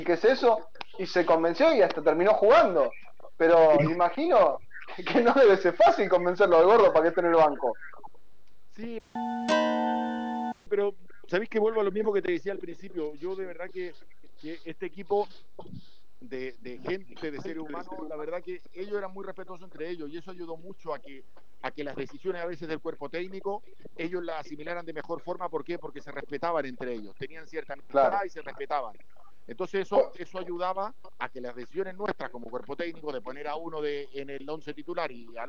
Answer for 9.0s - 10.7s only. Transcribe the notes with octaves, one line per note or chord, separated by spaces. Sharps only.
A#3 F#5 A5
D#4 C5 B5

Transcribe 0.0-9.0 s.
que es eso, y se convenció y hasta terminó jugando. Pero imagino que no debe ser fácil convencerlo al gordo para que esté en el banco. Sí,